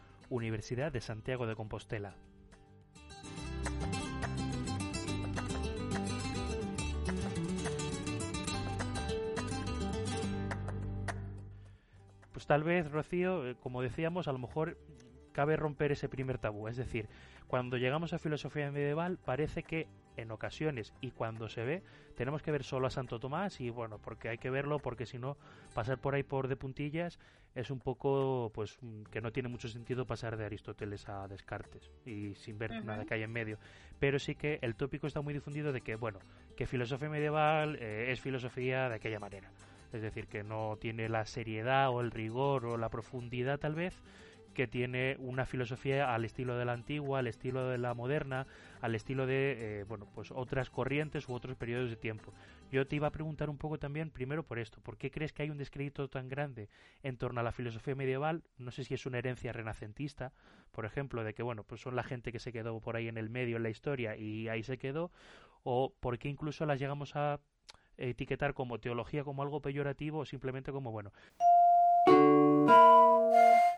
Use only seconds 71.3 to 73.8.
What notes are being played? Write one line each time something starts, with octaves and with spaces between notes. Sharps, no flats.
F5
D3 F#4 A4
A#3 E5 B5
F5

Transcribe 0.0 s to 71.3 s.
Universidad de Santiago de Compostela. Pues tal vez, Rocío, eh, como decíamos, a lo mejor cabe romper ese primer tabú. Es decir, cuando llegamos a filosofía medieval parece que en ocasiones y cuando se ve tenemos que ver solo a Santo Tomás y bueno, porque hay que verlo porque si no pasar por ahí por de puntillas es un poco pues mm, que no tiene mucho sentido pasar de Aristóteles a Descartes y sin ver nada que hay en medio. Pero sí que el tópico está muy difundido de que bueno, que filosofía medieval eh, es filosofía de aquella manera. Es decir, que no tiene la seriedad o el rigor o la profundidad tal vez que tiene una filosofía al estilo de la antigua, al estilo de la moderna, al estilo de eh, bueno pues otras corrientes u otros periodos de tiempo. Yo te iba a preguntar un poco también, primero por esto, ¿por qué crees que hay un descrédito tan grande en torno a la filosofía medieval? No sé si es una herencia renacentista, por ejemplo, de que bueno pues son la gente que se quedó por ahí en el medio en la historia y ahí se quedó, o por qué incluso las llegamos a etiquetar como teología como algo peyorativo o simplemente como, bueno,